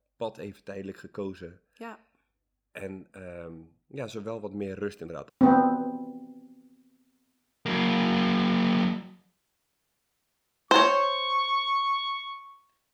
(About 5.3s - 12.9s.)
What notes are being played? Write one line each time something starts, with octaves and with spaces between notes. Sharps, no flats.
B3 C4
F#3 A#3
C5 C#5 C#6